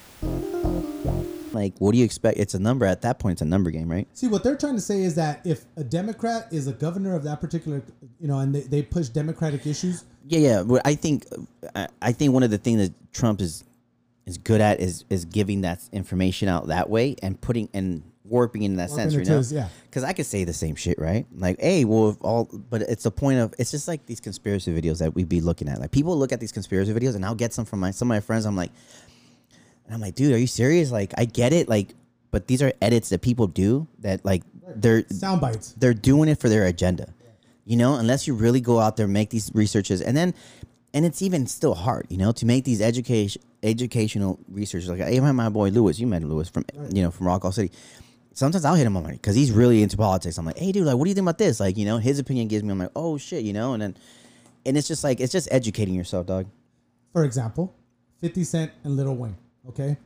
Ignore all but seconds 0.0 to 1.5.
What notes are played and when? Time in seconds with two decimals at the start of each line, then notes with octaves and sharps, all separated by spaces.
0.22 F1 F2 C3 D#4
0.33 F4
0.43 G4
0.54 F4
0.63 F1 F2 C3 D#4
0.84 D4
1.04 F1 F2 C3